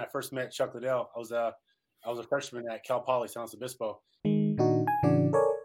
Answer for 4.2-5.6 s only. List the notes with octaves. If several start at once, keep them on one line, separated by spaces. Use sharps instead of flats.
D#3 G#3
A#2 D#3 D4 D#4 F#4
G#5
A2 C#3 E3 D4 F#4 D5
A4 A#4 C#5 D5 G#5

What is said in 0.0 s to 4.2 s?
I first met Chuck Liddell. I was uh I was a freshman at Cal Poly San Luis Obispo,